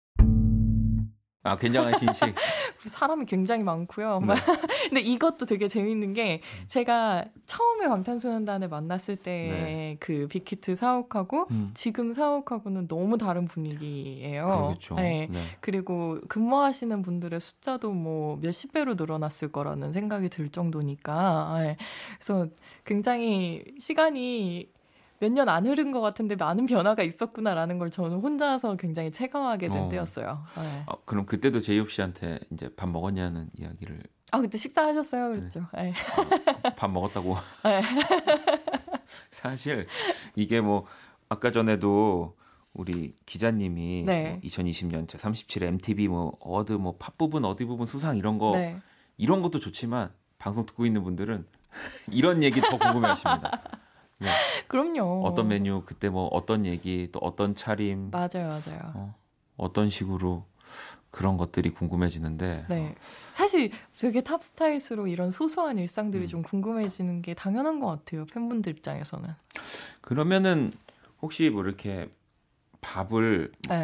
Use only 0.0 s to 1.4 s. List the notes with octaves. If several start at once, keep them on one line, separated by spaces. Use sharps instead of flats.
G1 A2